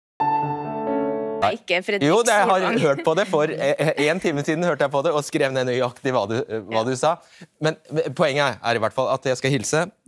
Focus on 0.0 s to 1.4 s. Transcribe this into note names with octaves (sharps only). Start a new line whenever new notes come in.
D3 A5
D3
A3
C#4